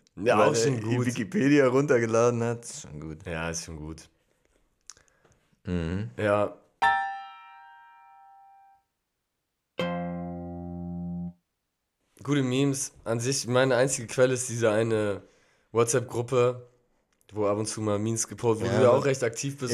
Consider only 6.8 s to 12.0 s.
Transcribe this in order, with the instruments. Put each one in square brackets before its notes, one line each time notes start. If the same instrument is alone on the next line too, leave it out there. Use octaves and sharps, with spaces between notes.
[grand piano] G5 A#5 E6 A6
[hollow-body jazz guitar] F2 F3 C5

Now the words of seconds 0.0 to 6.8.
Ja, weil auch schon gut. Wikipedia runtergeladen hat. Ist schon gut. Ja, ist schon gut. Mhm. Ja,